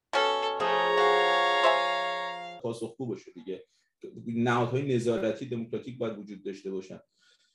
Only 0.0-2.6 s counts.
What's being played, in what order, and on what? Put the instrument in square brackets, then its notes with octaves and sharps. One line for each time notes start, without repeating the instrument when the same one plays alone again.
[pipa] B2 C#4 [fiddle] A4
[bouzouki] F3 G#4 [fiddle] A3 [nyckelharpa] C#5 A#5
[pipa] F#4 [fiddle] F5
[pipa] C5 E5 G#5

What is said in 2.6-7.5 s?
پاسخگو باشه دیگه. نهادهای نظارتی دموکراتیک باید وجود داشته باشن.